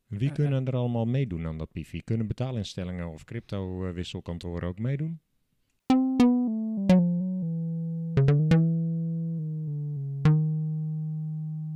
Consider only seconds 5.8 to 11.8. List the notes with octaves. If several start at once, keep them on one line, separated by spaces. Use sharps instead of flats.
C4
B3
A3
G3
F#3
F3
F#3
E3
C#3
D3
D#3
E3
D#3
D3
C#3
D#3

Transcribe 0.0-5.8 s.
Wie kunnen er allemaal meedoen aan dat PV? Kunnen betaalinstellingen of crypto-wisselkantoren ook meedoen?